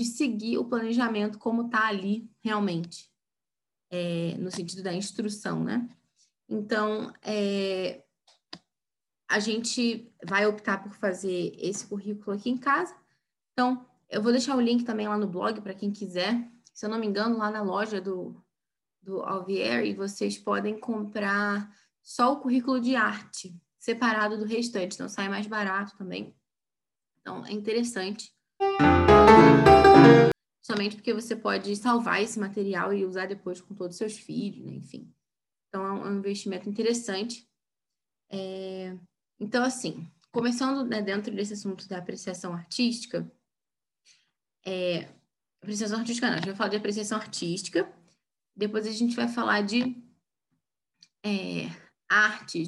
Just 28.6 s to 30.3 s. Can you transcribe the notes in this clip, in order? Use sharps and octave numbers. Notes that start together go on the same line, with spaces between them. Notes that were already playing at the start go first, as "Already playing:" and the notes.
Already playing: G4
F2 D3
D2 G#3 G#4
A3 A4
C#3 E3
D2 G4
G4
C#3 E3
A#3 A#4